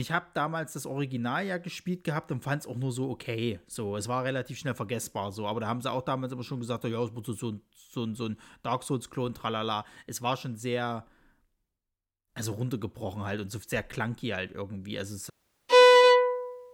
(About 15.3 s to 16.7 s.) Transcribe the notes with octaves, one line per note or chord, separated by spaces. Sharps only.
B4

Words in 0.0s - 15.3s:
ich habe damals das Original ja gespielt gehabt und fand es auch nur so okay. So, es war relativ schnell vergessbar so. Aber da haben sie auch damals immer schon gesagt, ja, es wird so, so, so, so ein Dark Souls-Klon, tralala. Es war schon sehr, also runtergebrochen halt und so sehr clunky halt irgendwie. Also es